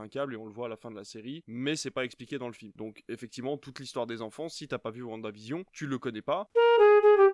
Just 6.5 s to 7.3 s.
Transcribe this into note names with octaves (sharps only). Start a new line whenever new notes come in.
A#4
G#4
G#4
G4